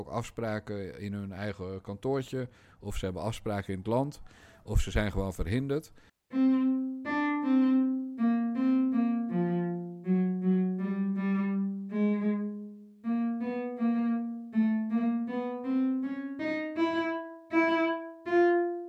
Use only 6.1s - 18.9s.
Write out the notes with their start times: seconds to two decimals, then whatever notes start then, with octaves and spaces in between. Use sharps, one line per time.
6.32 C4
7.05 D4
7.43 C4
8.18 A#3
8.55 C4
8.92 A#3
9.30 F3
10.05 F#3
10.42 F#3
10.79 G3
11.17 G3
11.91 G#3
13.04 A#3
13.40 B3
13.78 A#3
14.53 A3
14.90 A#3
15.28 B3
15.64 C4
16.03 C#4
16.40 D#4
16.77 E4
17.52 E4
18.26 F4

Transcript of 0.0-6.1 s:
ook afspraken in hun eigen kantoortje. Of ze hebben afspraken in het land. Of ze zijn gewoon verhinderd.